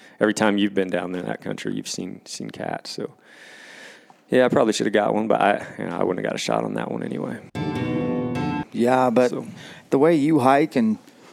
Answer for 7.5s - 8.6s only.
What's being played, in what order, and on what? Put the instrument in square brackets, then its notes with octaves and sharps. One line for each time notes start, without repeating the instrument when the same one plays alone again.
[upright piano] F1 D#2 D#3 [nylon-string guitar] D3
[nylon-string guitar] B2
[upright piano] D#2 D3 F3
[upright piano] F2 D#3 G#3 [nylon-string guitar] D3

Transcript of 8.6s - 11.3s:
Yeah, but So- the way you hike and